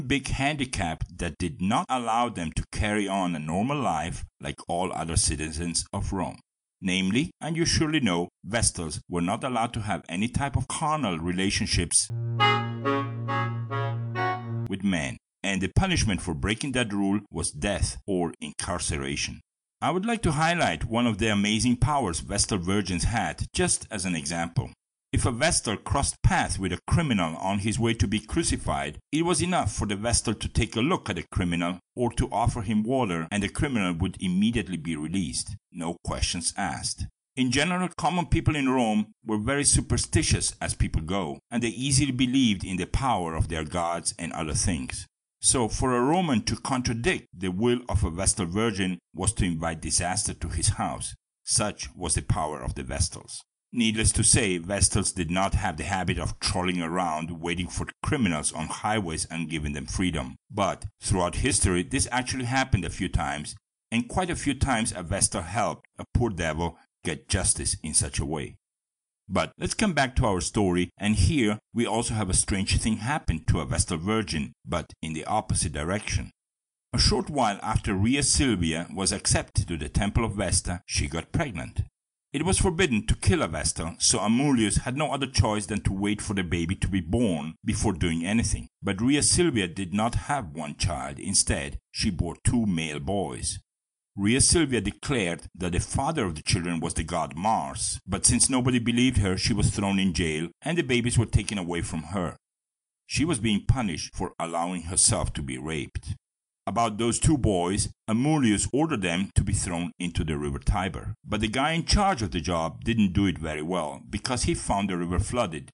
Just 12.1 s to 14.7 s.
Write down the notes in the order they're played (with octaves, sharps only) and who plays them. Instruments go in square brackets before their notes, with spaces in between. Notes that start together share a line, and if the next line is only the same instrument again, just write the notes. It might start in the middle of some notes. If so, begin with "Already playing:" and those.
Already playing: [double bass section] A#2
[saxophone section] F#3 C#4 G#4
C#3
F#3 C#4 G#4
[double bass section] A#2 [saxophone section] C#3
[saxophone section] A#3 C#4 F#4